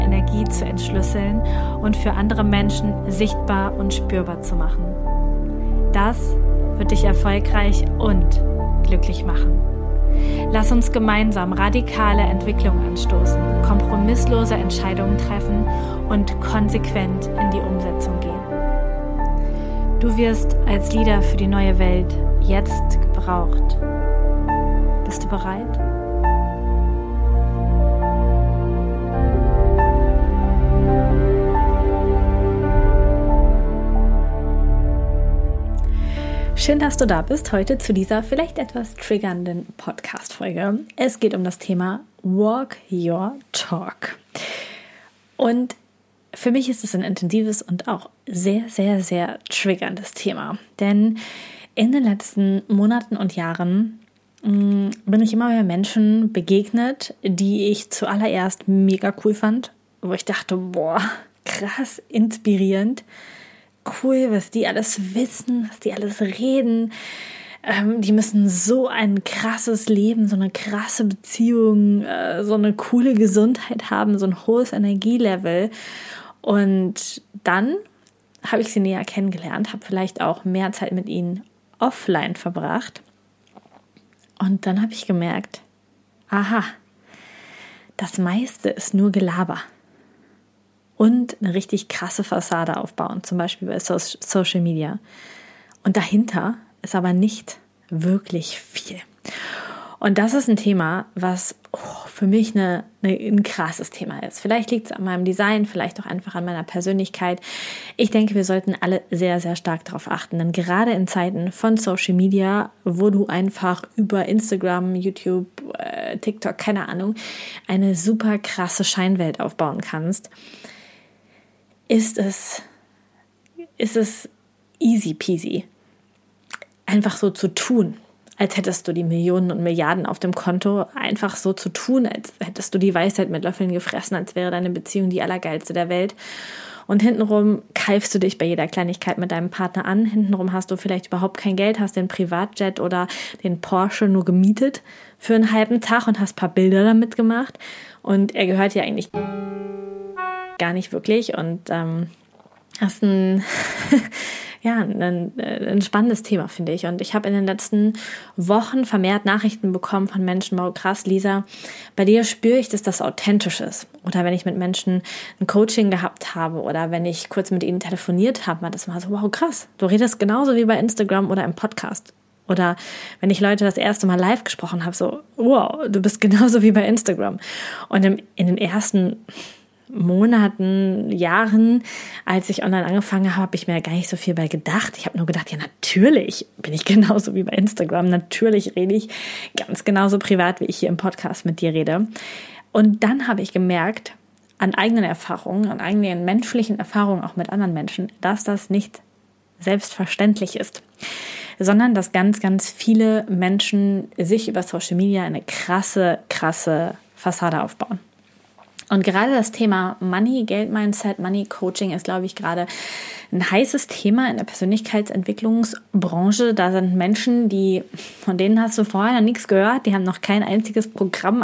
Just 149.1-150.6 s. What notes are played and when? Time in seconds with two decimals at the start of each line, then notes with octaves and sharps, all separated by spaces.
149.14 G3 G#4
150.17 F#4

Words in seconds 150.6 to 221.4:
gar nicht wirklich. Und ähm, das ist ein, ja, ein, ein spannendes Thema, finde ich. Und ich habe in den letzten Wochen vermehrt Nachrichten bekommen von Menschen, wow, krass, Lisa, bei dir spüre ich, dass das authentisch ist. Oder wenn ich mit Menschen ein Coaching gehabt habe oder wenn ich kurz mit ihnen telefoniert habe, war das mal so, wow, krass, du redest genauso wie bei Instagram oder im Podcast. Oder wenn ich Leute das erste Mal live gesprochen habe, so, wow, du bist genauso wie bei Instagram. Und im, in den ersten Monaten, Jahren, als ich online angefangen habe, habe ich mir gar nicht so viel bei gedacht. Ich habe nur gedacht, ja, natürlich bin ich genauso wie bei Instagram. Natürlich rede ich ganz genauso privat, wie ich hier im Podcast mit dir rede. Und dann habe ich gemerkt, an eigenen Erfahrungen, an eigenen menschlichen Erfahrungen auch mit anderen Menschen, dass das nicht selbstverständlich ist, sondern dass ganz, ganz viele Menschen sich über Social Media eine krasse, krasse Fassade aufbauen. Und gerade das Thema Money, Geld-Mindset, Money-Coaching ist, glaube ich, gerade ein heißes Thema in der Persönlichkeitsentwicklungsbranche. Da sind Menschen, die, von denen hast du vorher noch nichts gehört, die haben noch kein einziges Programm